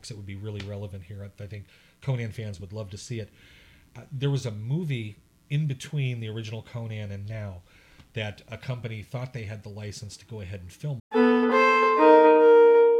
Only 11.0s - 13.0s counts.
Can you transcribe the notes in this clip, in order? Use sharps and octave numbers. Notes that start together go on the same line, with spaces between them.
B3 A4
A4 C5
D#4 A#4
A#4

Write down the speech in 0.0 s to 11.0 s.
because it would be really relevant here. I, I think Conan fans would love to see it. Uh, there was a movie in between the original Conan and now that a company thought they had the license to go ahead and film.